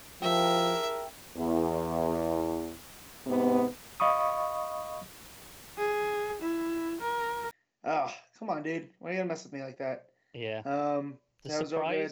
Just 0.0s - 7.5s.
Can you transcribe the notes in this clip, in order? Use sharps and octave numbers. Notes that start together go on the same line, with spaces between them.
F3 E4 G4 G#4 A#4 E5 A5
E2
G#2 C3 B3
D#5 F5 B5 C#6 D#6
G#4
E4
A#4